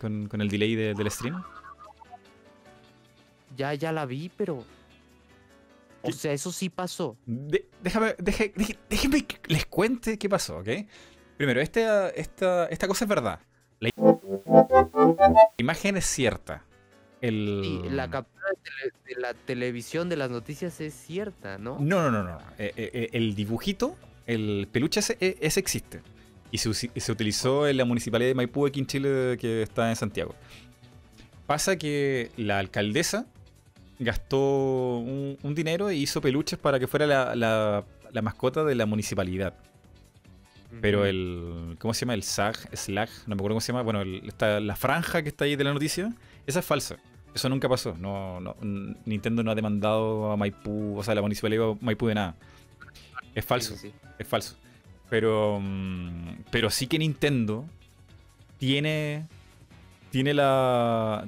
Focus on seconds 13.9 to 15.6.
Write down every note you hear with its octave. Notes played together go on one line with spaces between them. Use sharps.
E3 A3 C4
G2
E3 A3 C4
E2 G4 C5
E3 C4 A4 D5
E2 D5 G5
E5 A5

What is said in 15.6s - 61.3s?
imagen es cierta. El... la captura de, la televisión de las noticias es cierta, ¿no? No, no, no, no. Eh, eh, eh, el dibujito, el peluche ese, existe. Y se, utilizó en la municipalidad de Maipú, aquí en Chile, que está en Santiago. Pasa que la alcaldesa gastó un, dinero e hizo peluches para que fuera la, mascota de la municipalidad. Pero el. ¿Cómo se llama? El SAG, SLAG, no me acuerdo cómo se llama. Bueno, la franja que está ahí de la noticia, esa es falsa. Eso nunca pasó. No, Nintendo no ha demandado a Maipú, o sea, la municipalidad de Maipú de nada. Es falso. Es falso. Pero, mm, pero sí que Nintendo tiene, tiene la,